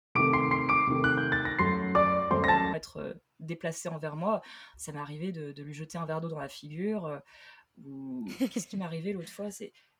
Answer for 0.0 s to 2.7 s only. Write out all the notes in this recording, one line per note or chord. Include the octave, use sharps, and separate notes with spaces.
C3 D#3 A3 D6 D7
C6 C7
C6 C7
D6 D7
C3 D#3 A3
F#6
G6
A6
A#6
F#2 F#3 A3 C6 C7
D5 D6
F#2 F#3 A3 C5 C6
A#6
A5 A6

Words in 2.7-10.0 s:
être déplacé envers moi, ça m'est arrivé de, de, lui jeter un verre d'eau dans la figure. ou qu'est-ce qui m'est arrivé l'autre fois C'est